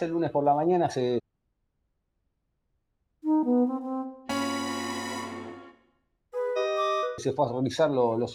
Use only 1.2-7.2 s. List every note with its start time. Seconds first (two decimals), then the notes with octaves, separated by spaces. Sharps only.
3.24 D#4
3.45 B3
3.68 C4
3.83 C4
4.29 G2 A#3 C4 C#4 F4 F#4 B5
6.33 G#4 B4
6.56 G4 D#5
6.77 D6
7.03 B4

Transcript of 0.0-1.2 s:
el lunes por la mañana se,